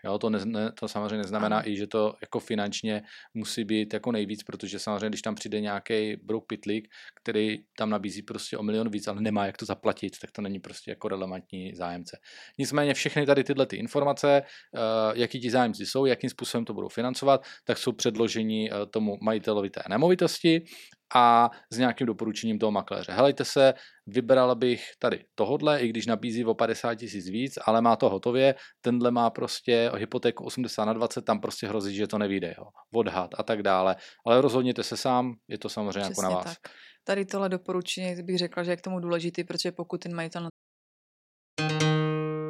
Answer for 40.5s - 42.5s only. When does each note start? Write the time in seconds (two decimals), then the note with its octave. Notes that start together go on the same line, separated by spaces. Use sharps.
41.58 D#3
41.69 D#3
41.80 D#3